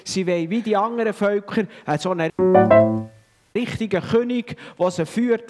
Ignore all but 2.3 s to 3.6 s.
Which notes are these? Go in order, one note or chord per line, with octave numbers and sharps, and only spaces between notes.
F#3
A2 D5 F#5
A2 C5 E5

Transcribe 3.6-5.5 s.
richtigen König, der sie führt,